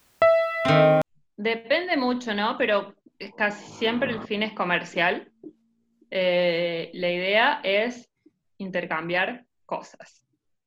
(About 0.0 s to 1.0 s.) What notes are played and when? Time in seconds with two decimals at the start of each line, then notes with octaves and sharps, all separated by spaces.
0.22 E5
0.65 D#3 C4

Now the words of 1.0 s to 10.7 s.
depende mucho, ¿no? Pero casi siempre el fin es comercial. Eh, la idea es intercambiar cosas.